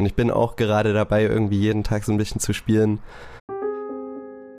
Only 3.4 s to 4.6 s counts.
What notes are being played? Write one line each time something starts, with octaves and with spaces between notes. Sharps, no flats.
G4
C4 G#4
C4
C4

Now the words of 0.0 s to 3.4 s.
Und ich bin auch gerade dabei, irgendwie jeden Tag so ein bisschen zu spielen,